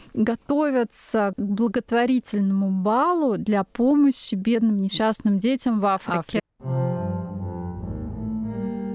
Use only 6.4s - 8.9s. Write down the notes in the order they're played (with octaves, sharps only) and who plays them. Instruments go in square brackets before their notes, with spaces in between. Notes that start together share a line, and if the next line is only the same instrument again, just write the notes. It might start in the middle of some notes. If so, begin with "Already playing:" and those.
[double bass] C3 F3
G2
F2
G#1 D#2
A2
G3 A#3